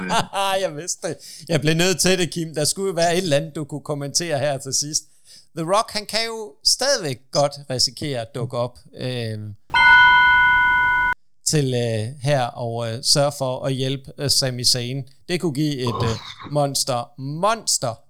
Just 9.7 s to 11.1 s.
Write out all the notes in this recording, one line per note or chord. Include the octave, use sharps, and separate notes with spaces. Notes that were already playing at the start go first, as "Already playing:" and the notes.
A#5 B5 F#6 C7 G7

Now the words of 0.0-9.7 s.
Øh... jeg vidste det. Jeg blev nødt til det, Kim. Der skulle jo være et eller andet, du kunne kommentere her til sidst. The Rock, han kan jo stadigvæk godt risikere at dukke op øh,